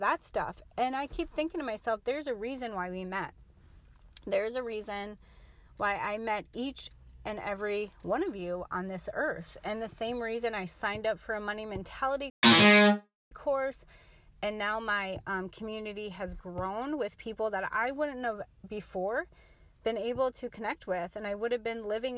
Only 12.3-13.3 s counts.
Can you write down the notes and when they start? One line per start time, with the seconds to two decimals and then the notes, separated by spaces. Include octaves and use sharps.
12.45 A#2
12.52 E3
12.59 G#3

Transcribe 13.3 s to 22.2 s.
course. And now my um, community has grown with people that I wouldn't have before been able to connect with. And I would have been living